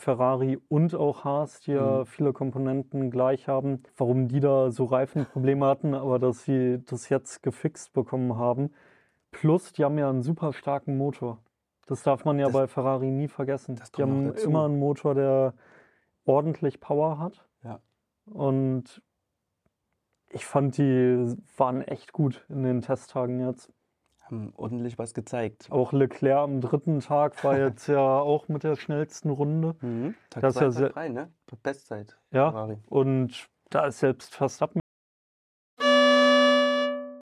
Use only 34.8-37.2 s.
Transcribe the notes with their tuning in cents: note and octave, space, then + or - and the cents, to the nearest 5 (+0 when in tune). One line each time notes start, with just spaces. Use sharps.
B3 +35 D5 -35